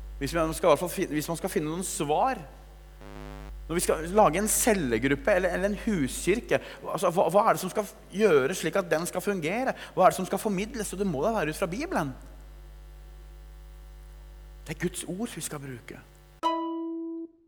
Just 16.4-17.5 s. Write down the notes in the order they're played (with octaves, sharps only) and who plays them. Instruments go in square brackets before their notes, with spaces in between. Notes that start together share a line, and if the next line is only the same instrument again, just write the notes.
[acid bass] E4 [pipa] D#5 B5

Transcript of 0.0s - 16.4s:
Hvis man skal, hvis man skal finne noen svar når vi skal lage en cellegruppe eller, eller en huskirke, altså, hva, hva, er det som skal gjøres slik at den skal fungere? Hva er det som skal formidles? Og det må da være ut fra Bibelen. Det er Guds ord vi skal bruke.